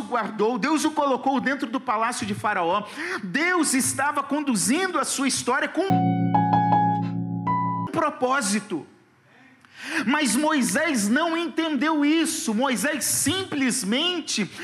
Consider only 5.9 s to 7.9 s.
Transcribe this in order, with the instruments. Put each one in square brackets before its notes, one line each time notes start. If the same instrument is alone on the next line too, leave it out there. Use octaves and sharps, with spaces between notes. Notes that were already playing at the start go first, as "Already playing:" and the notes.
Already playing: [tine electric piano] A#2 F3 G#3 C#4 [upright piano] F#5
[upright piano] G#5
G#5
G#5
B5